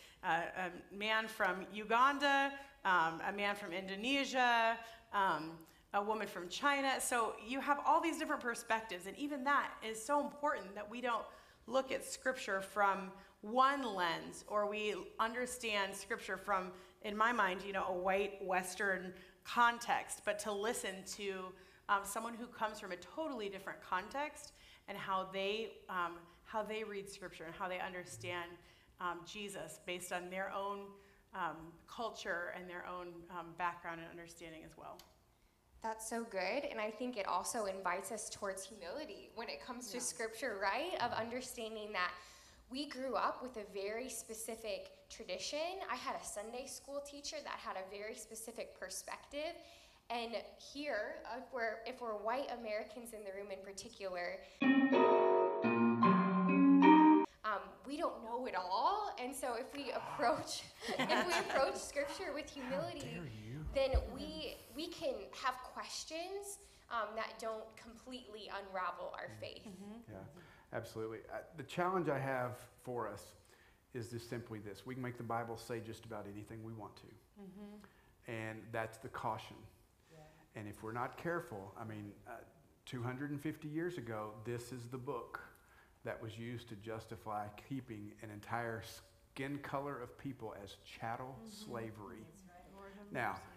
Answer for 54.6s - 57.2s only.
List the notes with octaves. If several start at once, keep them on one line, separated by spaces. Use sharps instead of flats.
C4 C#4
E4 F#4 G#4 A#4 C#5
A#2 F4
F#3 G3 C6
C#4
D#4 G4 A#5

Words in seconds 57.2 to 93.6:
um, we don't know it all. And so if we approach, if we approach scripture with humility, then we, we can have questions um, that don't completely unravel our mm-hmm. faith. Mm-hmm. Yeah, absolutely. Uh, the challenge I have for us is just simply this we can make the Bible say just about anything we want to. Mm-hmm. And that's the caution. Yeah. And if we're not careful, I mean, uh, 250 years ago, this is the book that was used to justify keeping an entire skin color of people as chattel mm-hmm. slavery. Right. Now,